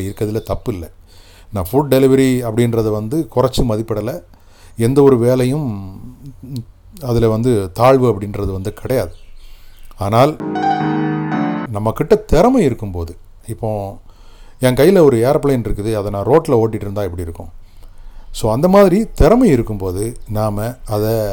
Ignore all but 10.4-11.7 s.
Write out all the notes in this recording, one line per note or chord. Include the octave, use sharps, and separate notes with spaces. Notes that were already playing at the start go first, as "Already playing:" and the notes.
Already playing: F#2 D#3 G#3
F#5
G5
F#5
D#2 D#3 G#3
F2 D3 F3 A3 F#5